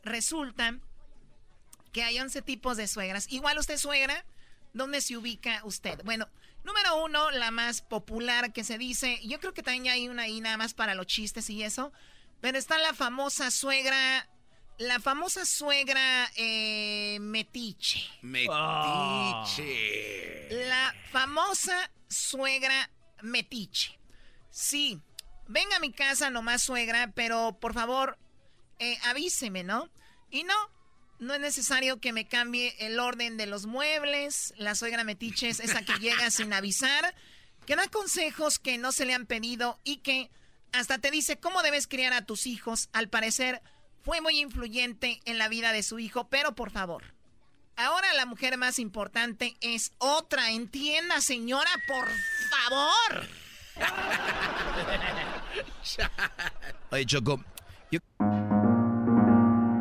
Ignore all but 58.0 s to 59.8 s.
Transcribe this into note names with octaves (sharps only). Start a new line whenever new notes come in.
G#2
G#2
A#2
A#2
G#2
A#2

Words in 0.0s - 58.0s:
resulta que hay 11 tipos de suegras. Igual usted suegra, ¿dónde se ubica usted? Bueno, número uno, la más popular que se dice, yo creo que también hay una ahí nada más para los chistes y eso, pero está la famosa suegra, la famosa suegra eh, metiche. Metiche. La famosa suegra metiche. Sí, venga a mi casa nomás suegra, pero por favor eh, avíseme, ¿no? Y no, no es necesario que me cambie el orden de los muebles. La suegra metiche es esa que llega sin avisar, que da consejos que no se le han pedido y que hasta te dice cómo debes criar a tus hijos. Al parecer fue muy influyente en la vida de su hijo, pero por favor. Ahora la mujer más importante es otra, entienda señora, por favor. Oye, Choco, yo